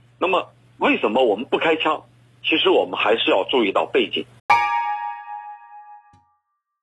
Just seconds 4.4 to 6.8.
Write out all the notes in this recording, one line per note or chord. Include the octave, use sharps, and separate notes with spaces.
G#5 A#5 D6 C#7 D7